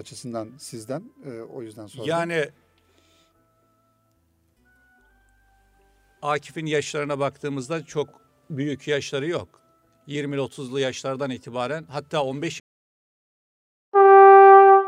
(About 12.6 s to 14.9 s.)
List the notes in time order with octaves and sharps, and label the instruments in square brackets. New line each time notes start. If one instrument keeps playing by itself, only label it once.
[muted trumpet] G4